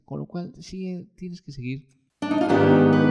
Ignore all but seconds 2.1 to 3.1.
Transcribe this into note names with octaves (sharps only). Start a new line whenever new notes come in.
D4
D#4
F4
G#2 D#3 B3 D4 G4
B4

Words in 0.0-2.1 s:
con lo cual sí tienes que seguir